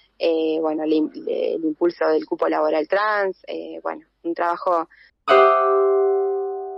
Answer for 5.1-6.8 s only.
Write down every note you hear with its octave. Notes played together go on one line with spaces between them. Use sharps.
G4 C5 E5 F#5 D6 D#6